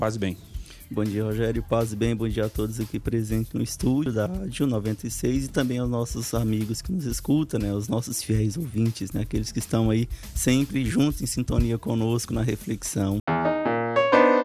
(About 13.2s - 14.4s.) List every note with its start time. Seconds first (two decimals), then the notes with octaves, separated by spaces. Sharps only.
13.28 E2
13.45 D#4
13.65 A#2
13.96 C#5
14.12 B3 D4 D#4 C5